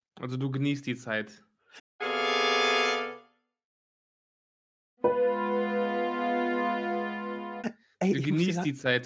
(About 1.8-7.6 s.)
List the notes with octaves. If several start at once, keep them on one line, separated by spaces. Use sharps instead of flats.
C3 B3 G#4 A4 D5 F5
G#3 B3 F4 B4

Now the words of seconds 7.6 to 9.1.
Ey, Du genießt sagen, die Zeit.